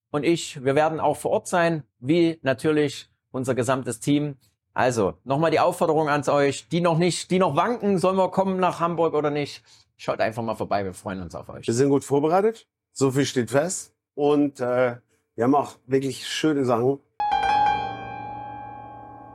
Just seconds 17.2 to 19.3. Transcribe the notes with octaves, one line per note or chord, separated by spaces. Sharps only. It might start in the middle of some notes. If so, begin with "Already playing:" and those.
Already playing: G#5
G5
G5
G#5
G5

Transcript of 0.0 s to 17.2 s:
und ich, wir werden auch vor Ort sein, wie natürlich unser gesamtes Team. Also, nochmal die Aufforderung an euch, die noch nicht, die noch wanken, sollen wir kommen nach Hamburg oder nicht? Schaut einfach mal vorbei, wir freuen uns auf euch. Wir sind gut vorbereitet, so viel steht fest. Und äh, wir haben auch wirklich schöne Sachen